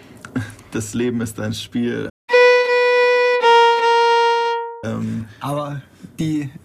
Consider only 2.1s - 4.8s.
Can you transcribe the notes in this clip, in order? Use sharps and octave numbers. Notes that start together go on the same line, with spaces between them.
B4
B4
A#4
A#4